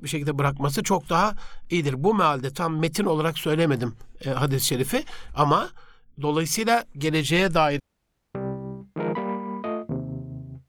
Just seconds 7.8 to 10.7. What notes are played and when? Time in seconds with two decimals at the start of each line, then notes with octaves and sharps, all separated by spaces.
8.35 C2 G3
8.96 D#3 F3 G#3 A#4
9.15 G3 A#3 B5
9.64 A3 F4 D#5
9.89 D#2 C3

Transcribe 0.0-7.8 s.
bir şekilde bırakması çok daha iyidir. Bu mealde tam metin olarak söylemedim e, hadis-i şerifi ama Dolayısıyla geleceğe dair,